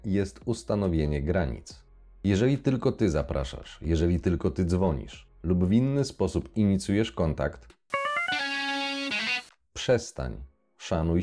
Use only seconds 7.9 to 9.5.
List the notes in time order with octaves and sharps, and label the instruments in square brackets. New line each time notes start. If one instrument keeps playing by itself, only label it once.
[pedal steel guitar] C#5
D5
F5
[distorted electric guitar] D4 [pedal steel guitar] F#5
[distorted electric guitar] C#4 [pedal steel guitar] G#5
[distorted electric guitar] G#3
A3
B3